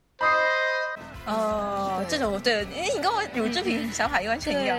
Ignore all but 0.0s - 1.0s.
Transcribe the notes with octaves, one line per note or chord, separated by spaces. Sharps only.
C5 D#5 B5 D#6 C7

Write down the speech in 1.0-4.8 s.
哦，这种对，因为你跟我乳制品想法完全一样。